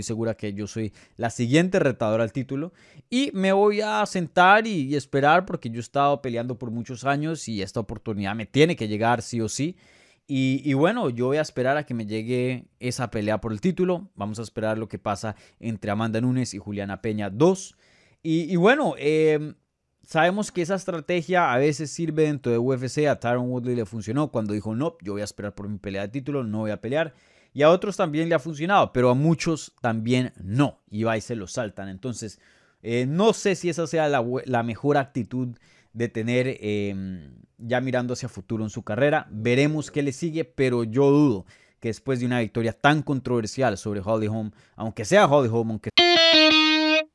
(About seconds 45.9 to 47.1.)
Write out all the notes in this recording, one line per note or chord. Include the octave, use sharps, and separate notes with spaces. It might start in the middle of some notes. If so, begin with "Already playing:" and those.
F4
E4
D#4
D#4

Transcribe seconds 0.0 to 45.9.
segura que yo soy la siguiente retadora al título y me voy a sentar y, y esperar porque yo he estado peleando por muchos años y esta oportunidad me tiene que llegar sí o sí. Y, bueno, yo voy a esperar a que me llegue esa pelea por el título. Vamos a esperar lo que pasa entre Amanda Nunes y Juliana Peña 2. Y, bueno, em, sabemos que esa estrategia a veces sirve dentro de UFC. A Tyron Woodley le funcionó cuando dijo, no, yo voy a esperar por mi pelea de título, no voy a pelear. Y a otros también le ha funcionado, pero a muchos también no. Y va y se lo saltan. Entonces, eh, no sé si esa sea la, la mejor actitud de tener em, ya mirando hacia futuro en su carrera. Veremos qué le sigue, pero yo dudo que después de una victoria tan controversial sobre Holly Holm, aunque sea Holly Holm, aunque